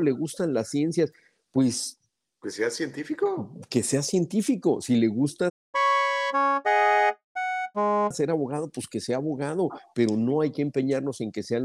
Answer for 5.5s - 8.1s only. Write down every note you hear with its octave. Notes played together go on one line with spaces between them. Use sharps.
C#5 B5 C#6
C#4 C#5
G#4 D#5 F#5
F#5
G#3